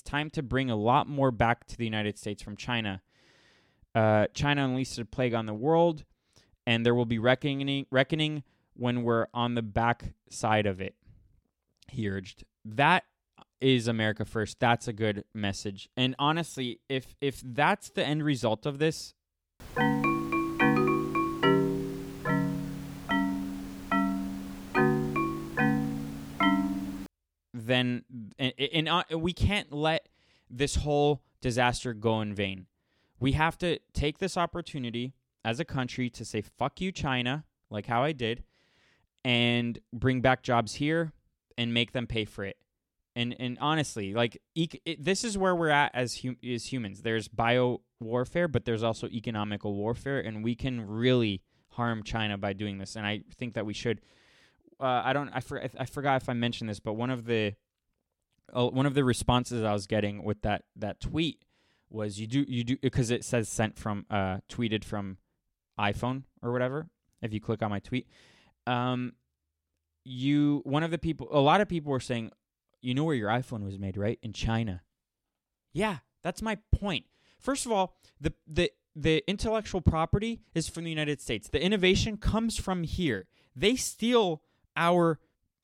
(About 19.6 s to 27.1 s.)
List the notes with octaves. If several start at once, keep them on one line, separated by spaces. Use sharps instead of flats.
D3 A3 C#4
E4
E4
D3 A3 C#4 E4
F#4
E4
E4
D3 F#3 C#4 G4
D3 F#3 C#4
G3 C#4
G3 C#4
D3 A3 C#4 F#4
E4
D3 A3 C#4
G3 C#4 D4